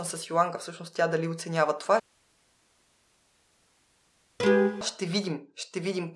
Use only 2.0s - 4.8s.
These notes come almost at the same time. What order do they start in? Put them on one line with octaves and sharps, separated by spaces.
B4 G#3 G4